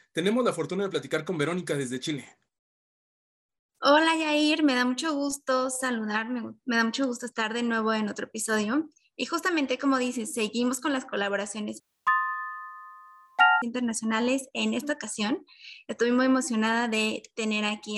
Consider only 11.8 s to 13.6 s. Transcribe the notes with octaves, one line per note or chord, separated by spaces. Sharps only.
C6 D#6 A6
F#5 G#5 A5 F6 A#6 F7